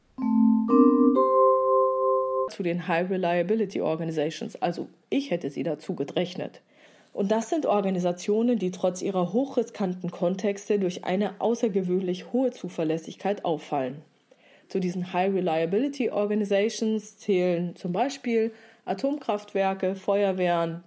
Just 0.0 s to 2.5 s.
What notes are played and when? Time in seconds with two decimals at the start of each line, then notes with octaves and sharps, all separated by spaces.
0.18 A3 C4
0.68 B3 C4 D4 A#4 D6
1.15 G4 C5 C6